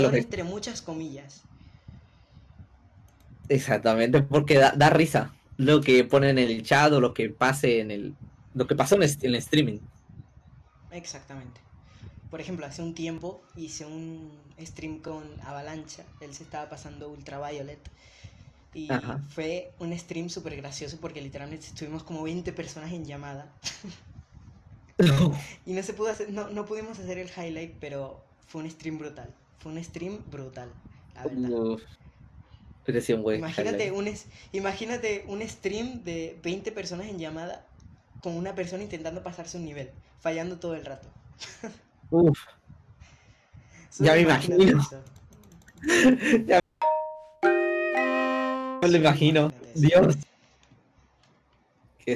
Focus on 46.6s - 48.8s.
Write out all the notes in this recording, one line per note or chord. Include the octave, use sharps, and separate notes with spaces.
D#5 A#5
F4 G4 D#5 G5 F6 G6
C4 G5 B6